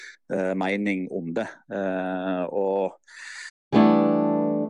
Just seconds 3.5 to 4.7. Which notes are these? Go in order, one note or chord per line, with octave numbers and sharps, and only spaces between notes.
E3 G3 A3 B3 D4 E4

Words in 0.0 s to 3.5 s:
uh, mening om det. Uh, og